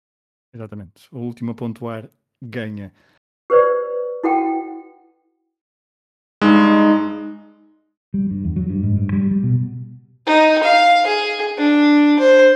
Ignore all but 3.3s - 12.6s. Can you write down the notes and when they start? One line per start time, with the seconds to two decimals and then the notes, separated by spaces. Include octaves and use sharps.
3.50 G4 B4 C5 D5
4.24 E4 F#4 A4 F#5 G5
6.41 G2 G#3 D#4
8.14 G3
8.30 G2
8.45 E2
8.56 F#3
8.70 G2
8.83 G#2
8.97 G2
9.13 G3
9.31 G3
9.43 B2
10.26 D#4
10.63 F5
11.07 G#4
11.58 D4
12.19 C5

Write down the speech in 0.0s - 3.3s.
Exatamente. O último a pontuar ganha.